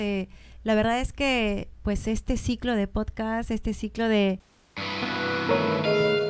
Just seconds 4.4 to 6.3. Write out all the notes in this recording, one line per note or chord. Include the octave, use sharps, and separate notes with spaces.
G2 E3
B3 F#4
D#3 A3 A#4 B4 C#5
G#4 D#5 F5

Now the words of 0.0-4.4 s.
Eh, la verdad es que pues este ciclo de podcast, este ciclo de,